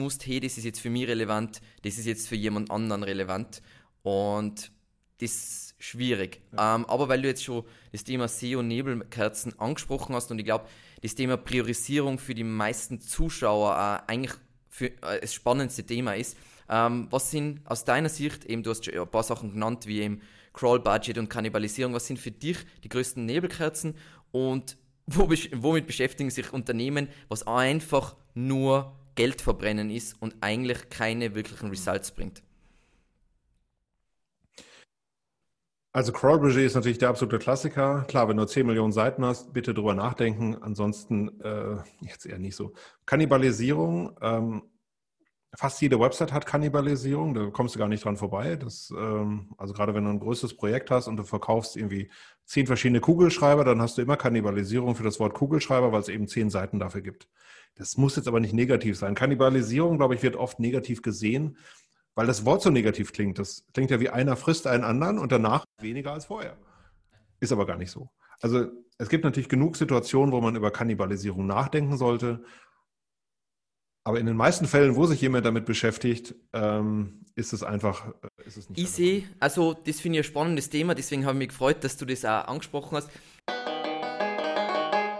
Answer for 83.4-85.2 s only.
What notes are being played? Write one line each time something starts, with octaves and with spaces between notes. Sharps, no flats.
B3 B4
D#3
D#3
B3
G#3 G#4
D#3
D#4
G#3
F#4
D#3
G#3 G#4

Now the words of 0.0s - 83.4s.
musst, hey, das ist jetzt für mich relevant, das ist jetzt für jemand anderen relevant. Und das ist schwierig. Ja. Ähm, aber weil du jetzt schon das Thema SEO-Nebelkerzen angesprochen hast und ich glaube, das Thema Priorisierung für die meisten Zuschauer äh, eigentlich für, äh, das spannendste Thema ist. Ähm, was sind aus deiner Sicht, eben du hast schon ein paar Sachen genannt, wie eben Crawl-Budget und Kannibalisierung, was sind für dich die größten Nebelkerzen und wo, womit beschäftigen sich Unternehmen, was einfach nur Geld verbrennen ist und eigentlich keine wirklichen Results bringt? Also Crawl-Budget ist natürlich der absolute Klassiker. Klar, wenn du 10 Millionen Seiten hast, bitte drüber nachdenken. Ansonsten äh, jetzt eher nicht so. Kannibalisierung, ähm, fast jede Website hat Kannibalisierung, da kommst du gar nicht dran vorbei. Das, ähm, also gerade wenn du ein größeres Projekt hast und du verkaufst irgendwie zehn verschiedene Kugelschreiber, dann hast du immer Kannibalisierung für das Wort Kugelschreiber, weil es eben zehn Seiten dafür gibt. Das muss jetzt aber nicht negativ sein. Kannibalisierung, glaube ich, wird oft negativ gesehen, weil das Wort so negativ klingt. Das klingt ja wie einer frisst einen anderen und danach weniger als vorher. Ist aber gar nicht so. Also es gibt natürlich genug Situationen, wo man über Kannibalisierung nachdenken sollte. Aber in den meisten Fällen, wo sich jemand damit beschäftigt, ähm, ist es einfach, äh, ist es nicht. Ich sehe, also das finde ich ein spannendes Thema, deswegen habe ich mich gefreut, dass du das auch angesprochen hast.